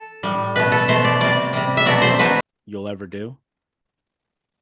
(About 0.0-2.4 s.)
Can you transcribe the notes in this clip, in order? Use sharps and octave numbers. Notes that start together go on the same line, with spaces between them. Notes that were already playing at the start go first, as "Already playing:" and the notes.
Already playing: A4
A2 G3
B2 A3 B4
A4
B2 A3 C5
D5
C3 G3 D5
C3 G3
E5
B2 F#3 A3 D5
C5
B2 F#3 A3 B4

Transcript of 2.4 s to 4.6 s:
you'll ever do?